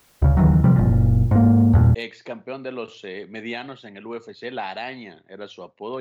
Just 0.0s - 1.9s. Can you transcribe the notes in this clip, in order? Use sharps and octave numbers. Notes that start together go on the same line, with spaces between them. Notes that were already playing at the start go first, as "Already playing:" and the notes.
D2 C#3
D#2 D#3 E3 F#3
C3 F3 G3
F#1 A#2
G#2 A#3
E2 G2 A#2